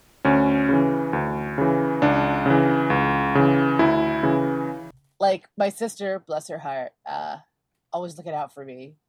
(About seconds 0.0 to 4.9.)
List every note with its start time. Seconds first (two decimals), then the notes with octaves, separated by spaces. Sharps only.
0.25 D2 C#4
0.69 C#3 E3
1.13 D2
1.58 C#3 E3
2.02 C#2 D4
2.46 C#3 E3
2.90 C#2
3.35 C#3 E3
3.79 D2 E4
4.23 C#3 E3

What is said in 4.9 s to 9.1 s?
like my sister, bless her heart, uh, always looking out for me.